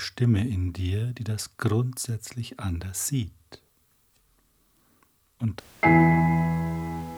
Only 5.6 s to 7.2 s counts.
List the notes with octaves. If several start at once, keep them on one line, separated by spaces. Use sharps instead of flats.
E2 E4 G#5 B6 C7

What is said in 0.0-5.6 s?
Stimme in dir, die das grundsätzlich anders sieht. Und